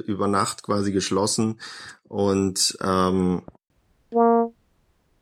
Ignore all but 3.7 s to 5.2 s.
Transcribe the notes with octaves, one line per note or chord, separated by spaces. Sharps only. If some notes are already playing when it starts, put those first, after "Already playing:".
A#3